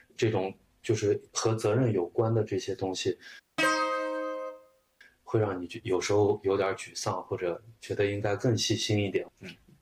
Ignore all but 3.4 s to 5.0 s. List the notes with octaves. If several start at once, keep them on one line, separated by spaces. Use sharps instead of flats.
D#4 C5